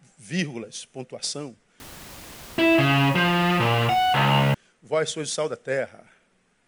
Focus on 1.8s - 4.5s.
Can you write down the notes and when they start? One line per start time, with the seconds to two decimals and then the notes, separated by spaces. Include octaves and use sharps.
2.59 E4
2.78 C#3
3.15 F3
3.60 A#2
3.89 F#5
4.14 C#2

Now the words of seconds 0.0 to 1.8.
vírgulas, pontuação.